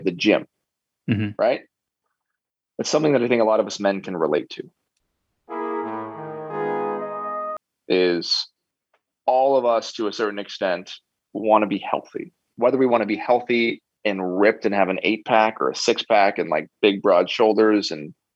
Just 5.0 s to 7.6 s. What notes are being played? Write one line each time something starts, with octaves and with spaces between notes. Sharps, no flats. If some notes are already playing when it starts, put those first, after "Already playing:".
A#3 E4 G#4
A2
D#3
D#3 G#3 B3 D#4 F4 G#4
D#5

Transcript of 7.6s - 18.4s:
Is all of us to a certain extent want to be healthy whether we want to be healthy and ripped and have an eight pack or a six pack and like big broad shoulders and